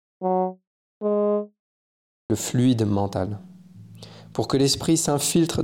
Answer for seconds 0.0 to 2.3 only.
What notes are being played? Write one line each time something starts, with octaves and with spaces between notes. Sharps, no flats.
F#3
G#3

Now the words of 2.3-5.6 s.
le fluide mental, pour que l'esprit s'infiltre